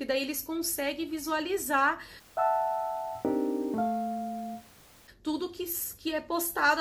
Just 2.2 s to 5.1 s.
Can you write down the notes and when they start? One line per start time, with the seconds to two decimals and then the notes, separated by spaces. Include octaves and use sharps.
2.37 E5 F#5 A5 E6
3.25 C4 D4 D#4 G4 A#4
3.74 A3 F5